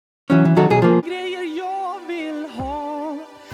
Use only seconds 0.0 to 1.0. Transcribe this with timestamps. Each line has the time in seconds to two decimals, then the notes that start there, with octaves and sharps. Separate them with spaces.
0.30 E3 F#3 C#4
0.45 E3
0.56 D#3 F#3 F#4 A4
0.70 B1 G#4
0.82 F3 A#3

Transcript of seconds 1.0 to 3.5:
grejer jag vill ha.